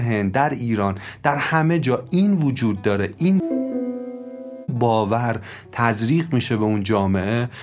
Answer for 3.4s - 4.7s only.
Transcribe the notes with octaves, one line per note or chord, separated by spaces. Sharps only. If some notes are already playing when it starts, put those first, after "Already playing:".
Already playing: E4
C4
B3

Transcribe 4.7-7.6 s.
باور تزریق میشه به اون جامعه